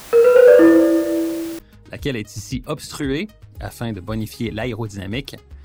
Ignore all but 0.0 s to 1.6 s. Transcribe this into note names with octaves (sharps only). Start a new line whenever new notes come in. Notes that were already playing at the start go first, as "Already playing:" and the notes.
A#4
B4
C5
D5
E4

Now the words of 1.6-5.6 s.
laquelle est ici obstruée afin de bonifier l'aérodynamique,